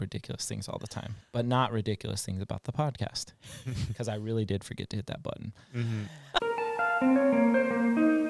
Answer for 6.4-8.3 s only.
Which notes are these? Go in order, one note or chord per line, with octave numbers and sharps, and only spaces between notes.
A#4
A5
F5
C4
C#5
A#3
C5
A#3
D#4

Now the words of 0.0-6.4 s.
ridiculous things all the time, but not ridiculous things about the podcast because I really did forget to hit that button. hmm